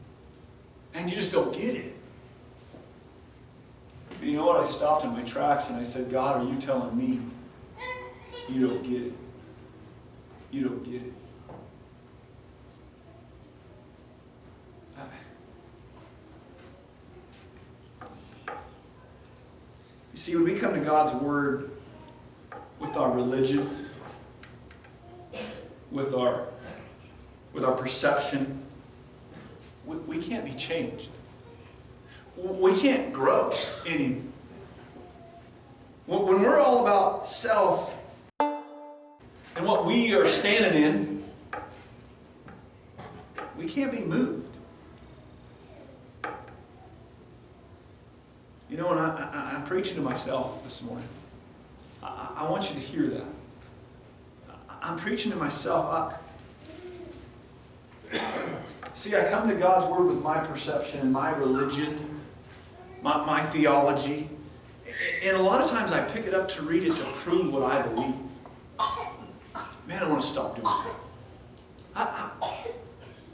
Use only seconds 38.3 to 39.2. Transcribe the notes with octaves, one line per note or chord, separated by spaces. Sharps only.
D4